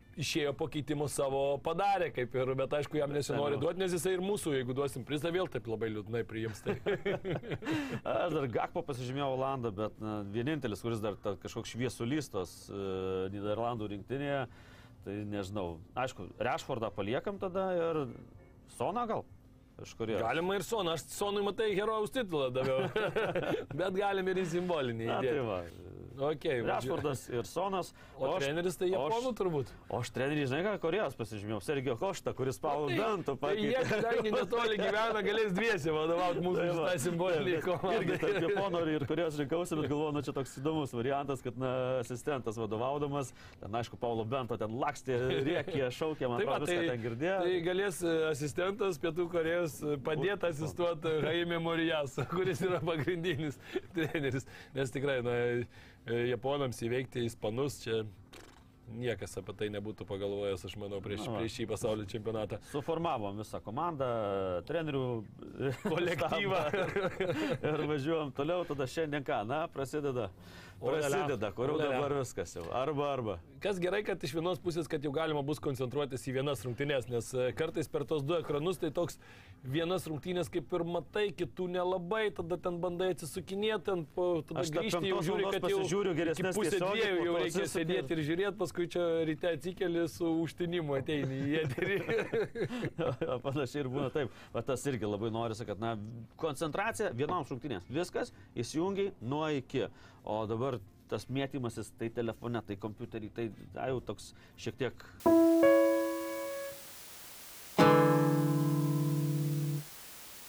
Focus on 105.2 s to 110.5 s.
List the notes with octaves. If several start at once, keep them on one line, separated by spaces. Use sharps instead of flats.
E4
C#5
D3 E3 G#3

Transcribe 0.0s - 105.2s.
išėjo pakeitimus savo padarė, kaip ir, bet aišku, jam nesinori duoti, nes jisai ir mūsų, jeigu duosim prizą, vėl taip labai liūdnai priims. Tai. Aš dar Gakpo pasižymėjau Olandą, bet na, vienintelis, kuris dar ta, kažkoks šviesulys tos uh, Niderlandų rinktinėje, tai nežinau. Aišku, Rešfordą paliekam tada ir Soną gal? Korejos. Galima ir Soną, aš Sonui matai herojaus titulą daviau, bet galim ir į simbolinį Na, tai va. Okay, va, Rešfordas ir Sonas. O, o treneris tai Japonų turbūt. O aš trenerį, žinai, ką Korejos pasižymėjau, Sergio Koštą, kuris Paulo Dantų Tai jie, pakeitė. kadangi netoli gyvena, galės dviesi vadovauti mūsų Tai va. šitai simboliniai Irgi tarp. Japonų ir Korejos rinkausi, bet galvoju, nu čia toks įdomus variantas, kad na, asistentas vadovaudamas, ten aišku, Paulo Bento ten lakstė, rėkė, šaukė, man Tai, atrodo, tai, viską ten girdėjo. tai galės e, asistentas Pietų Korejos e, padėti asistuoti Jaime Morijas, kuris yra pagrindinis treneris. Nes tikrai, na, japonams įveikti ispanus čia niekas apie tai nebūtų pagalvojęs, aš manau, prieš, Na prieš šį pasaulio čempionatą. Suformavom visą komandą, trenerių Kolektyvą. ir važiuojam toliau, tada šiandien ką, na, prasideda. Prasideda, kur jau dabar viskas jau. Arba, arba. Kas gerai, kad iš vienos pusės, kad jau galima bus koncentruotis į vienas rungtynės, nes e, kartais per tos du ekranus tai toks vienas rungtynės kaip ir matai, kitų nelabai, tada ten bandai atsisukinėti, ten po, tada Aš grįžti jau žiūri, kad jau pasižiūriu iki geresnes pusė dviejų jau reikia sėdėti ir žiūrėti, paskui čia ryte atsikeli su užtinimu ateini į. Jo, Panašiai ir būna taip. Va tas irgi labai norisi, kad, na, koncentracija vienoms rungtynėms. Viskas įsijungiai nuo iki. O dabar tas mėtymasis, tai telefone, tai kompiuterį, tai ai, jau toks šiek tiek